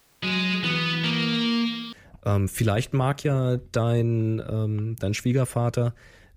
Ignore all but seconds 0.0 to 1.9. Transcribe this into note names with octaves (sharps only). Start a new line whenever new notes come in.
F#3 G#3
E3 B3
A#3